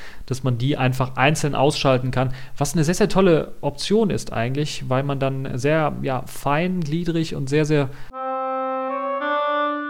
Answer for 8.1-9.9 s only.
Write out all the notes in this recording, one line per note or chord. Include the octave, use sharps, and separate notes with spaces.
C4
C#5
D4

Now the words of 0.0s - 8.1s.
dass man die einfach einzeln ausschalten kann, was eine sehr, sehr tolle Option ist eigentlich, weil man dann sehr ja, feingliedrig und sehr, sehr